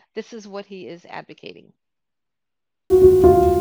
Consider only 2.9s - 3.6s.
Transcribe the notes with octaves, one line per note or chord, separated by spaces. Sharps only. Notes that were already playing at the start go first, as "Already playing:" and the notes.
Already playing: F4 F#4
F#4
F4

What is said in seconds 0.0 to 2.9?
This is what he is advocating.